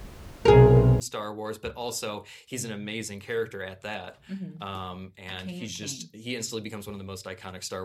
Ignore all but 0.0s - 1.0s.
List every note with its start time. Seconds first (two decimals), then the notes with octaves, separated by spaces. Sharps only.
0.45 B1 C3 G#4 A#4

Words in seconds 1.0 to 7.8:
Star Wars, but also he's an amazing character at that. Mhm. Um, and King of he's just he instantly becomes one of the most iconic Star